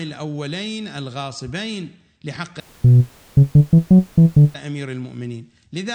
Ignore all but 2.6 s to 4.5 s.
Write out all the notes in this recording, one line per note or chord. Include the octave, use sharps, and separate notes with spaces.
B2
C#3
D3
E3
F#3
E3
D3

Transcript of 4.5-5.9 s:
أمير المؤمنين. لذا